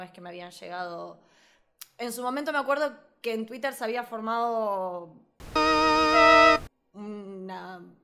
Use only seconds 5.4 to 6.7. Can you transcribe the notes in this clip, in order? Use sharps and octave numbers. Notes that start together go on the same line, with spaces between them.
D#4 A#4 D#6
E5